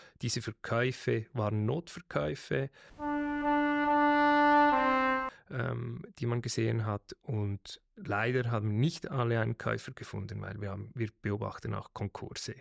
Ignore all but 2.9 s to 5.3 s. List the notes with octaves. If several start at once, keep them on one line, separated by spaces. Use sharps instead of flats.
D4
D4
D4
C4